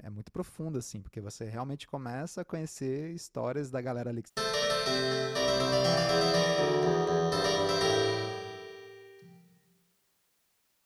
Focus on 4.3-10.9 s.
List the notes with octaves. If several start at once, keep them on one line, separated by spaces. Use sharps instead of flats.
A3 A4 C5
A#4 D5
A3
A4 C5
C3 C5 E5
A3
C2 A#4 D5
C5 E5
C2 C5 E5
D5 F5
E3 E5 G5
D5 F5
E2 C5 E5
C5 E5
E3 A#4 D5
D2
E2
E2
G2 A4 C5
A#4 D5
G2
C5 E5
A2 G4 A#4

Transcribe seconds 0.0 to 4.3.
É muito profundo, assim, porque você realmente começa a conhecer histórias da galera ali que